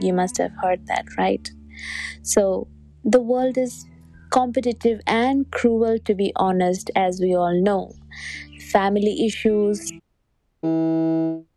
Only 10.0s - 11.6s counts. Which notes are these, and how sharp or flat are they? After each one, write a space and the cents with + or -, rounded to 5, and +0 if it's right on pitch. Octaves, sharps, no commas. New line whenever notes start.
E3 -30